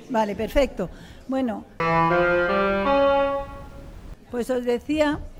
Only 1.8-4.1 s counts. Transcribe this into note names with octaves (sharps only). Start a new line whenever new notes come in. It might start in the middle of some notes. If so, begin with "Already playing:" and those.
Already playing: E3
F3
G3
C#4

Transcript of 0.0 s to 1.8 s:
Vale, perfecto. Bueno,